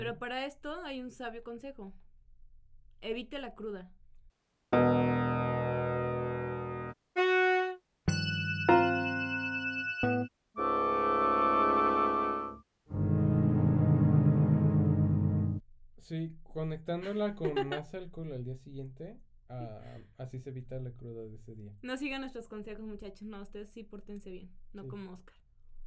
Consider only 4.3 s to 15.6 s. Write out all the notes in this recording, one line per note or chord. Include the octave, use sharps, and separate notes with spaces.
E1 B2
F#4
G2 D#3 F3 F#6 E7
C4 F4 A#5
A2 B3
C#2 G#2 A3 D6
G1 B2 D3 D#3 G#3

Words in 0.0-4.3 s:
Pero para esto hay un sabio consejo. Evite la cruda.